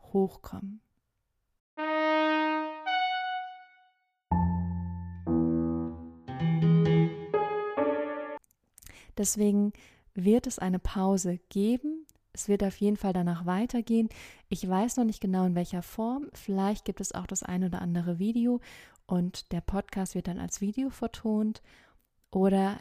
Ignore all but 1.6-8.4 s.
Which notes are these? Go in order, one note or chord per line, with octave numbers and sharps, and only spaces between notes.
D#4
F#5
F2 F3 A5
E2
C3
E3
G#3
E3
G#4
C#4 D4 A4 D5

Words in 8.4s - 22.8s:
Deswegen wird es eine Pause geben. Es wird auf jeden Fall danach weitergehen. Ich weiß noch nicht genau in welcher Form. Vielleicht gibt es auch das ein oder andere Video und der Podcast wird dann als Video vertont oder